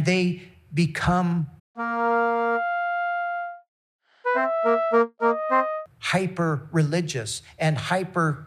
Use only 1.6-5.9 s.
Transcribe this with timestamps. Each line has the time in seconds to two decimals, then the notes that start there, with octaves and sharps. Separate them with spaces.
1.77 A#3 A#4 F5
4.26 B4
4.35 C4 C5 E5
4.65 A#3 A#4
4.93 A#3 A#4
5.21 A#3 A#4 D#5
5.51 C4 C5